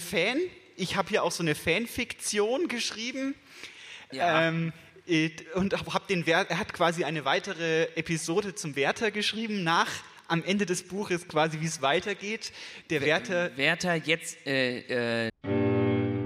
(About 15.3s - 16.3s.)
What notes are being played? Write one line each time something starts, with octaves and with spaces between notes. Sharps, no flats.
G2 A#2